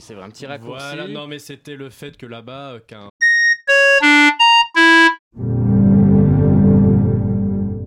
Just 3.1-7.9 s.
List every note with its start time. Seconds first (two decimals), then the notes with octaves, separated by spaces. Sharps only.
3.21 A#6
3.68 C#5
4.01 D4
4.39 A#5
4.75 E4
5.38 G1 F2 A#2 D3 G3